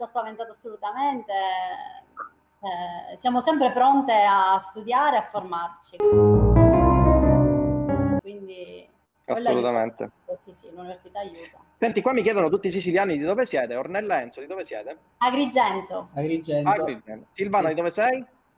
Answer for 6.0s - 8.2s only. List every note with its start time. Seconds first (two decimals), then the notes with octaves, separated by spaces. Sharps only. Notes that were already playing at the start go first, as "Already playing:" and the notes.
Already playing: G#4
6.12 G#2
6.34 A#1
6.56 C2 E4
6.73 F4
6.79 C2
6.90 F4
7.01 C2 D#4
7.22 B2 D4
7.45 C2
7.67 C2
7.89 G2 C#4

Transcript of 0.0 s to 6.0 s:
ha spaventato assolutamente. Eh, siamo sempre pronte a studiare a formarci,